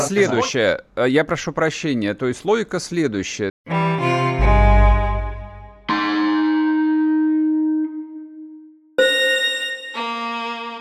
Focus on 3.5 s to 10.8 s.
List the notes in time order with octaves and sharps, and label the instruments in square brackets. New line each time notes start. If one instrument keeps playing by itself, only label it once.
[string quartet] E3 G3
C3 F4
[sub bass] G#1 [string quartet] G2 G#3
[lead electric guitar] D#4 C6
[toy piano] C5 [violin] A#6 F7
[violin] A#3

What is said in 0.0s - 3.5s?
следующая. Э, я прошу прощения. То есть логика следующая.